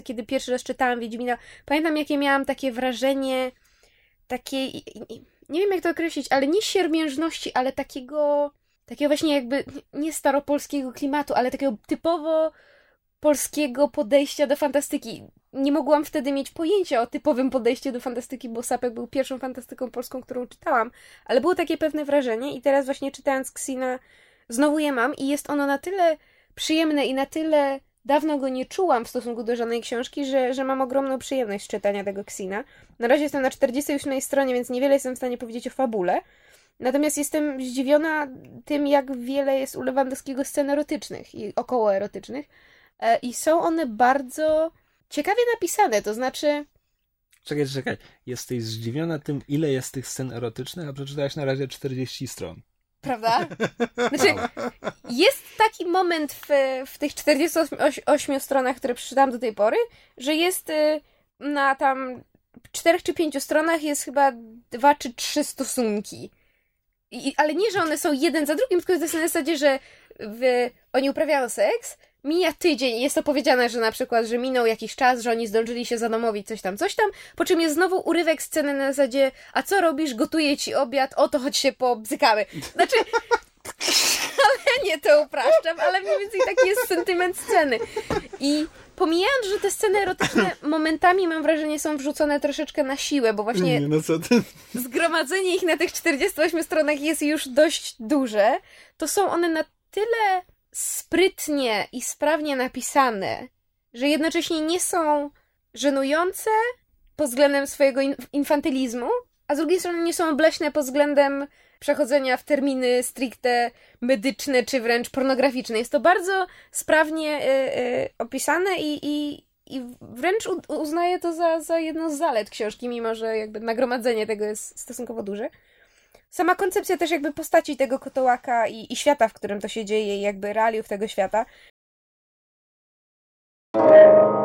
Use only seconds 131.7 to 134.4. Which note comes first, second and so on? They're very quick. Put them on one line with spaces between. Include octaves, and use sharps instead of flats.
A2 D#3 C3 G#3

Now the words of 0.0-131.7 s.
kiedy pierwszy raz czytałam Wiedźmina. Pamiętam, jakie miałam takie wrażenie takiej, nie wiem jak to określić, ale nie siermiężności, ale takiego, takiego właśnie jakby, nie staropolskiego klimatu, ale takiego typowo polskiego podejścia do fantastyki. Nie mogłam wtedy mieć pojęcia o typowym podejściu do fantastyki, bo Sapek był pierwszą fantastyką polską, którą czytałam, ale było takie pewne wrażenie i teraz właśnie czytając Xina znowu je mam i jest ono na tyle przyjemne i na tyle dawno go nie czułam w stosunku do żadnej książki, że, że mam ogromną przyjemność czytania tego Xina. Na razie jestem na 48 stronie, więc niewiele jestem w stanie powiedzieć o fabule. Natomiast jestem zdziwiona tym, jak wiele jest u Lewandowskiego scen erotycznych i okołoerotycznych. E, I są one bardzo ciekawie napisane, to znaczy... Czekaj, czekaj. Jesteś zdziwiona tym, ile jest tych scen erotycznych, a przeczytałaś na razie 40 stron. Prawda? Znaczy, jest taki moment w, w tych 48 stronach, które przeczytałam do tej pory, że jest y, na tam czterech czy pięciu stronach jest chyba dwa czy trzy stosunki. I, ale nie, że one są jeden za drugim, tylko to jest na zasadzie, że w, oni uprawiają seks, mija tydzień jest opowiedziane, że na przykład, że minął jakiś czas, że oni zdążyli się zadomowić, coś tam, coś tam, po czym jest znowu urywek sceny na zasadzie, a co robisz, gotuję ci obiad, oto chodź się pobzykamy. Znaczy, ale nie to upraszczam, ale mniej więcej taki jest sentyment sceny. I pomijając, że te sceny erotyczne momentami mam wrażenie są wrzucone troszeczkę na siłę, bo właśnie Nie, no zgromadzenie ich na tych 48 stronach jest już dość duże, to są one na tyle sprytnie i sprawnie napisane, że jednocześnie nie są żenujące pod względem swojego in- infantylizmu, a z drugiej strony nie są obleśne pod względem przechodzenia w terminy stricte medyczne czy wręcz pornograficzne. Jest to bardzo sprawnie y, y, opisane i, i, i wręcz uznaję to za, za jedną z zalet książki, mimo że jakby nagromadzenie tego jest stosunkowo duże. Sama koncepcja też jakby postaci tego kotołaka i, i świata, w którym to się dzieje i jakby realiów tego świata